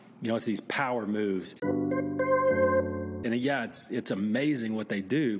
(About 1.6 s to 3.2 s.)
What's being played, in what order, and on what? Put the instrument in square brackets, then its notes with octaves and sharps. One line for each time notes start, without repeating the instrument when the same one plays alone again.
[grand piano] G2 D3 G3 B3 F#4 [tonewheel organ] B4
[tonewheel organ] C5
C5
[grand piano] F#2 F#3 A3 D4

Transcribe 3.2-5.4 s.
And yeah, it's, it's amazing what they do.